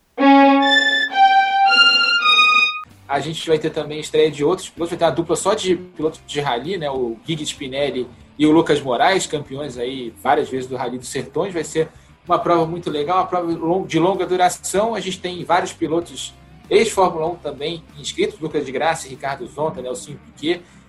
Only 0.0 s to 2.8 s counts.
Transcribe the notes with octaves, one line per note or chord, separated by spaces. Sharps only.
C#4
A6
G5
F6
D#6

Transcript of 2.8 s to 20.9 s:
A gente vai ter também estreia de outros pilotos, vai ter uma dupla só de pilotos de rally, né? O Gigi Spinelli e o Lucas Moraes, campeões aí várias vezes do Rally dos Sertões. Vai ser uma prova muito legal, uma prova de longa duração. A gente tem vários pilotos ex-Fórmula 1 também inscritos, Lucas de Graça, Ricardo Zonta, Nelson Piquet.